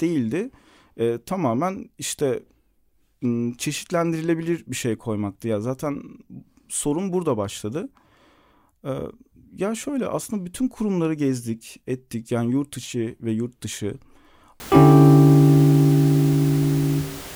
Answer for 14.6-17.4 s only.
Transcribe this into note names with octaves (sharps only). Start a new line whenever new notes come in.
D3 C#4 E4 G4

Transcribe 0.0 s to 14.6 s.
değildi. E, tamamen işte çeşitlendirilebilir bir şey koymaktı. Ya zaten sorun burada başladı. E, ya şöyle aslında bütün kurumları gezdik, ettik yani yurt içi ve yurt dışı.